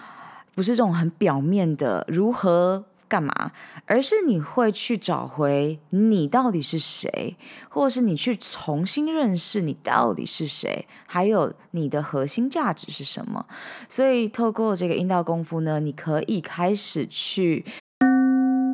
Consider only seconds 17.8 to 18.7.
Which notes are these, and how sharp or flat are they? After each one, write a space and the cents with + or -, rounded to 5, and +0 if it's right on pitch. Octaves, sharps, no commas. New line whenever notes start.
C4 +5